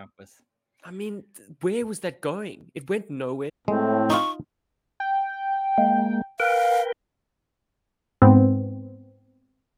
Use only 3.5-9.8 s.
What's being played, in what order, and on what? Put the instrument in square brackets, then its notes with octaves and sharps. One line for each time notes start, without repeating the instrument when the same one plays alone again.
[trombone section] A2 [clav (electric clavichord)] G#3 [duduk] C4
[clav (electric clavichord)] D#4 F4 [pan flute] C#6
[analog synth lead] G5
[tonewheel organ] G#3 A#3
[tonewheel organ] A#4 B4 G5 [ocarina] F5
[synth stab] G#2 B3 C4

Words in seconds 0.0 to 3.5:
up with. I mean, where was that going? It went nowhere.